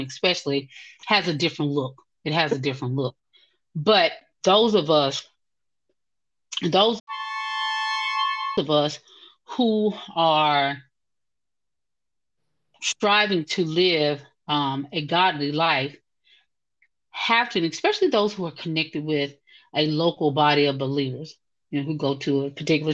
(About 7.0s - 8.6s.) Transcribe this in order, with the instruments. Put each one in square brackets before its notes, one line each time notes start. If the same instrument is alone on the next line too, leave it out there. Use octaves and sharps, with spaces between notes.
[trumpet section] A5 C6 C#6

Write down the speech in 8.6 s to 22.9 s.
of us who are striving to live um, a godly life have to, especially those who are connected with a local body of believers, you know, who go to a particular